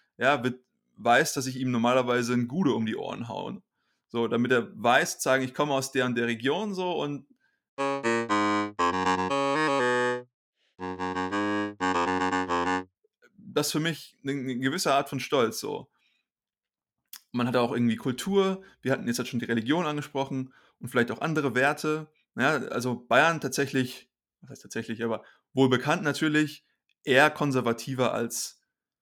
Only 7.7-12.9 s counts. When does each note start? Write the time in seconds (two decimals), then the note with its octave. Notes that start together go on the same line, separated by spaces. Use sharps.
7.79 C#3
8.04 A#2
8.29 G#2
8.79 F2
8.92 F#2
9.05 F#2
9.17 F#2
9.30 C#3
9.55 D#3
9.68 C#3
9.80 B2
10.81 F#2
10.98 F#2
11.15 F#2
11.32 G#2
11.81 F#2
11.94 F2
12.06 F#2
12.20 F#2
12.31 F#2
12.49 F2
12.65 F#2